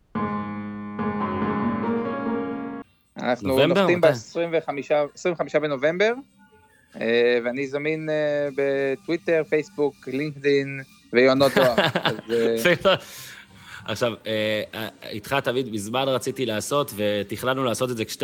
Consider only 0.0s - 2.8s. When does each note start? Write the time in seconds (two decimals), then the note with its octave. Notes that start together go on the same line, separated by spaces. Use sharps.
0.15 G#2
0.99 G#2
1.20 F#2
1.42 G#2
1.62 A#2
1.83 A#3
2.05 C#4
2.26 A#3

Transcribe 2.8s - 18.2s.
אנחנו? נוחתים מתי? ב-25 בנובמבר, אה, ואני זמין אה, בטוויטר, פייסבוק, לינקדין ויונות דואר. אה, עכשיו, איתך תמיד מזמן רציתי לעשות, ותכננו לעשות את זה